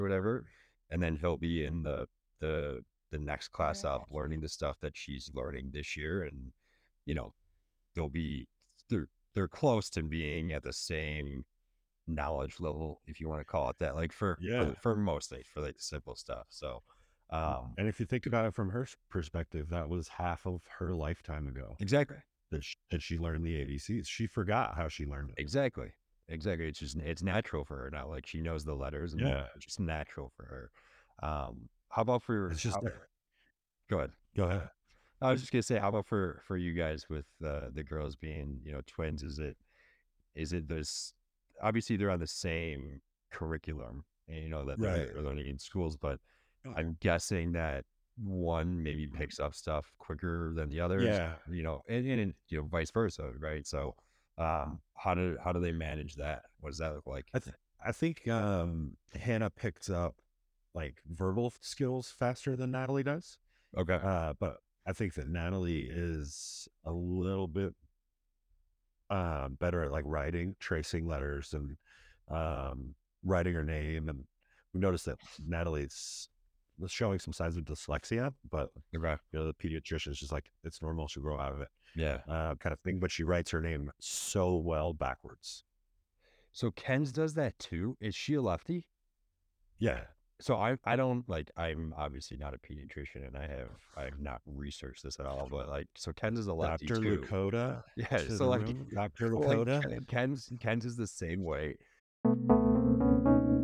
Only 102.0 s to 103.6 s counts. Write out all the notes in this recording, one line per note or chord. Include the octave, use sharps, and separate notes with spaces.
B2 A3 B3
C#2 A3 B3
B2 A#3 C4
C#2 B3 C#4
B2 C#4 D#4